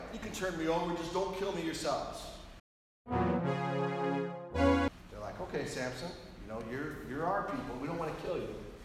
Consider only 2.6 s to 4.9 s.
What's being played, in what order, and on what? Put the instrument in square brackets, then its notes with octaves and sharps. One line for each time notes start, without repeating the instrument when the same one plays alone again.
[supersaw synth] E2 A#2 F#3 [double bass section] B3
[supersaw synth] C#3 G#4 [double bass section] F3
[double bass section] E2 C#4 [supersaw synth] B4 C#5 F5